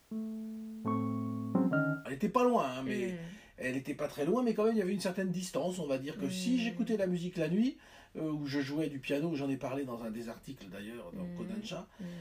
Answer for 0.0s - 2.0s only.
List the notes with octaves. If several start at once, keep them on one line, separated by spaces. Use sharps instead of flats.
A3
A2 A3 C4 C#6
F3 F#3 G#3 C4 C#4
D3 D#3 C#4 D#5 F6